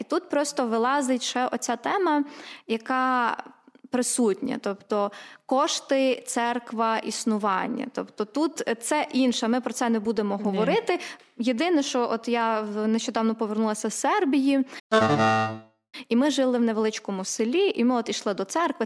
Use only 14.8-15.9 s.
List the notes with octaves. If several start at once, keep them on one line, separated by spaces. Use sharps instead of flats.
A3
A2
D3
A2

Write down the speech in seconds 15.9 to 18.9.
і ми жили в невеличкому селі, і ми от йшли до церкви.